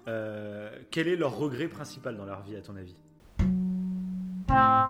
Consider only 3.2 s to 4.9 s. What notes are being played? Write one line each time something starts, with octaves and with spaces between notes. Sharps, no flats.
F#3
A2 C4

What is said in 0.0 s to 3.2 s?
Euh, quel est leur regret principal dans leur vie, à ton avis?